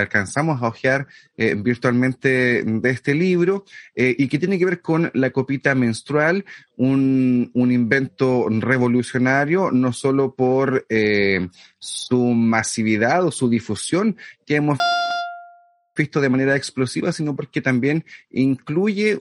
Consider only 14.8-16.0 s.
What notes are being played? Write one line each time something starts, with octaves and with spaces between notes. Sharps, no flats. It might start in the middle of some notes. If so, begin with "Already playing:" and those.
Already playing: F5